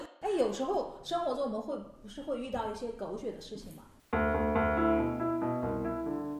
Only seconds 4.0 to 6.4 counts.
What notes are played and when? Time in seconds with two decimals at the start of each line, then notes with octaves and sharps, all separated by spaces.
4.13 D2
4.34 D2
4.55 D2
4.77 E4
4.98 B2
5.20 E4
5.42 B2
5.63 C2
5.85 E4
6.06 D3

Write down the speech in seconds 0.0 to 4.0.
哎，有时候生活中我们会不是会遇到一些狗血的事情嘛？